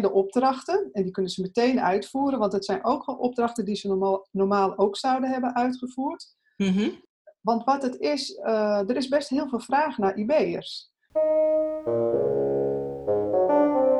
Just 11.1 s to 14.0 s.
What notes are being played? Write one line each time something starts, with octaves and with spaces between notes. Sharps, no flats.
D#4
A#2
C#2
G#2
F#3
D4
C4